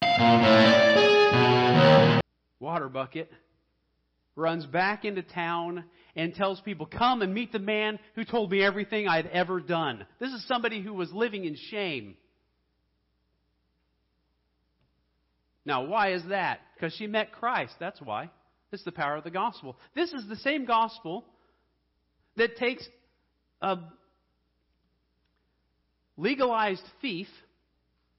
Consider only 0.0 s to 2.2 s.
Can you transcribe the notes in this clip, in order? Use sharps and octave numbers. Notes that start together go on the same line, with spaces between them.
F5
A#2
A2
D5
G#4
B2
D#2
A#2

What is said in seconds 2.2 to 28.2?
water bucket, runs back into town, and tells people, Come and meet the man who told me everything I'd ever done. This is somebody who was living in shame. Now, why is that? Because she met Christ. That's why. It's the power of the gospel. This is the same gospel that takes a legalized thief